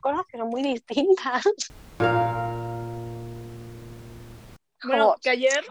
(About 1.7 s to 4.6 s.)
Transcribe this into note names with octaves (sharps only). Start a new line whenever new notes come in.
A#2 A#4 F5